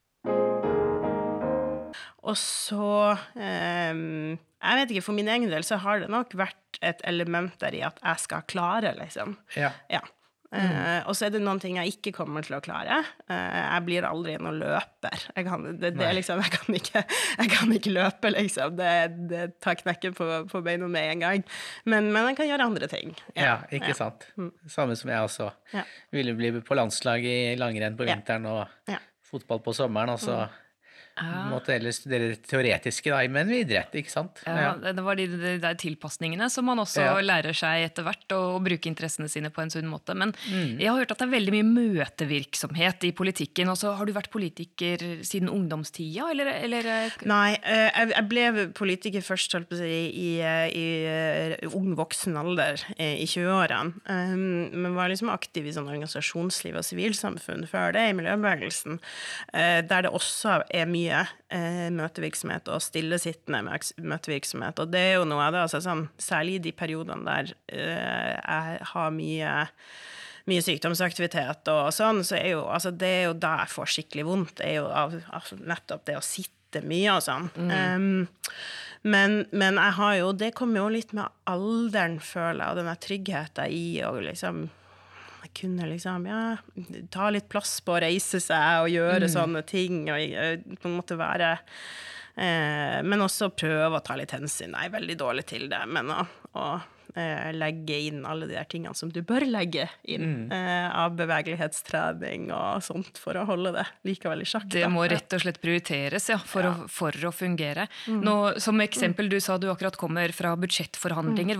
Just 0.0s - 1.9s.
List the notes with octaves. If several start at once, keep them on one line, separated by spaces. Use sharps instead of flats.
A#2 G#3 C4 G#4
F1 D#2 D#3 A#3 G#4
G#2 D#3 A#3 D#4 G#4
D#2 D#3 C4 D#4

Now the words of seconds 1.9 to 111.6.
Og så eh, Jeg vet ikke, for min egen del så har det nok vært et element der i at jeg skal klare, liksom. Ja. Ja. Eh, og så er det noen ting jeg ikke kommer til å klare. Eh, jeg blir aldri noen løper. Jeg kan, det, det liksom, jeg kan, ikke, jeg kan ikke løpe, liksom. Det, det tar knekken på, på beina med en gang. Men, men jeg kan gjøre andre ting. Ja, ikke sant. Samme som jeg også. Ja. Ville bli på landslag i langrenn på vinteren og Ja. fotball på sommeren, og så måtte heller studere det teoretiske, da, men med idrett, ikke sant? Ja, det det var de, de der tilpasningene som man også Ja. lærer seg etter hvert, og, bruke interessene sine på en sunn måte. Men Mm. jeg har hørt at det er veldig mye møtevirksomhet i politikken. Og så har du vært politiker siden ungdomstida, eller? eller Nei, eh, jeg ble politiker først holdt på å si, i, i, i eh, ung voksen alder, eh, i 20-årene. Um, Men var liksom aktiv i sånn organisasjonsliv og sivilsamfunn før det, i miljøbevegelsen, eh, der det også er mye eh, møtevirksomhet og stillesittende møtevirksomhet. Og det er jo noe av det, altså sånn, særlig i de periodene der eh, jeg har mye mye sykdomsaktivitet og sånn, så er jo altså det er jo da jeg får skikkelig vondt. Er jo av, av nettopp det å sitte mye og sånn. Um, men, men jeg har jo Det kommer jo litt med alderen, føler jeg, og den tryggheten i å liksom jeg kunne liksom ja, ta litt plass på å reise seg og gjøre sånne ting, og eh, på en måte være eh, Men også prøve å ta litt hensyn. Jeg er veldig dårlig til det, men å, å eh, legge inn alle de der tingene som du bør legge inn Mm. eh, av bevegelighetstrening og sånt for å holde det likevel i sjakk. Det da. må rett og slett prioriteres, ja, for, Å, for å fungere. Nå, som eksempel, du sa du akkurat kommer fra budsjettforhandlinger.